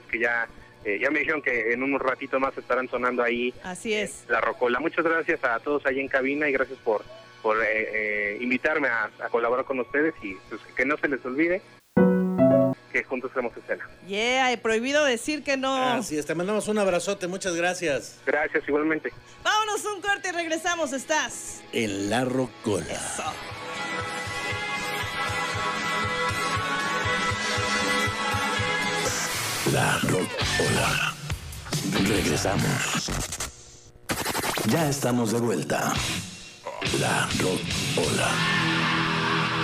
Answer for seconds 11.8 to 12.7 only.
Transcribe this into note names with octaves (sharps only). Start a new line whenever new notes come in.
F#3 B4
C3 E5
C#5